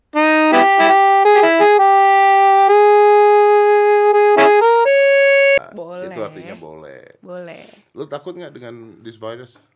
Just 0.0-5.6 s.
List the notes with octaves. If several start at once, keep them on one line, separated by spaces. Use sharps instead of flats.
D#4
B3 E4 G4
E4
G4
G#4
G4
E4
G#4
G4
G#4
G#4
C#4 E4 G#4
A#4
C#5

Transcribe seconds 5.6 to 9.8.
Boleh. Itu artinya boleh. boleh. Lu takut nggak dengan this virus?